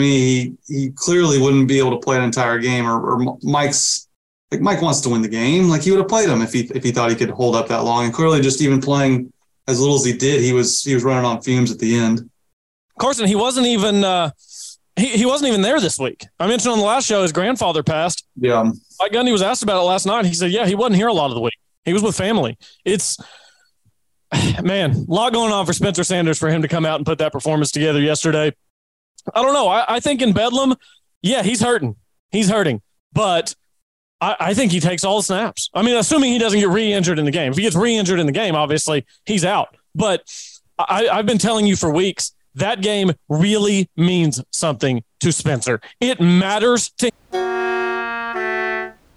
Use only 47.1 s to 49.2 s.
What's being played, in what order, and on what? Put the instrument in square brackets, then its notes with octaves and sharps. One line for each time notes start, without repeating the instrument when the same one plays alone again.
[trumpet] A#3 [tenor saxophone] F#4
[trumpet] A3 [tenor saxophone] F#4